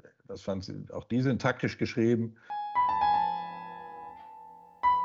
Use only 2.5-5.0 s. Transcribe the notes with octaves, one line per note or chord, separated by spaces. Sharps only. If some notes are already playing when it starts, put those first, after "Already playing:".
Already playing: G#5
B5
A5
G#5
A5
B5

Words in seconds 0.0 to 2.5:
Das fand sie, auch die sind taktisch geschrieben.